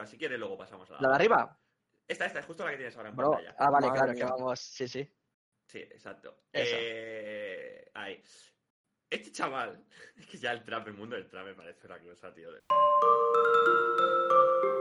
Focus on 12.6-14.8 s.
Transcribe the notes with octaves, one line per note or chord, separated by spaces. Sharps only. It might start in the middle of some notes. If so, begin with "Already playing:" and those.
D5 C6
A#4 D6
A#4 E6
F6
E6
F4 F6
C5 E6
C5 D6
G4